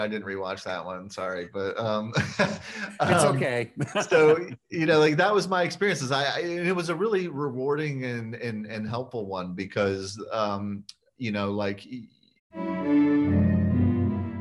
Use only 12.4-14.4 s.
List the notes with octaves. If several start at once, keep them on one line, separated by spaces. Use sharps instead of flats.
F#3 C#4 E4
D3 D4 A4
F#2 C3 F3 G#3 D#5
G2 B2 G#3 B3 F4
G3 A#3 E4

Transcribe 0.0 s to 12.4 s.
I didn't rewatch that one. Sorry, but um, it's um, okay. so you know, like that was my experiences. I, I it was a really rewarding and and and helpful one because um, you know, like